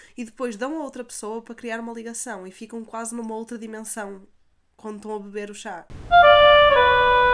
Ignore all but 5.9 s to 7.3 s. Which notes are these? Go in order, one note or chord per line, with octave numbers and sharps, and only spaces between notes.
F5
D5
C#5
B4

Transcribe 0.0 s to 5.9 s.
e depois dão a outra pessoa para criar uma ligação e ficam quase numa outra dimensão quando estão a beber o chá.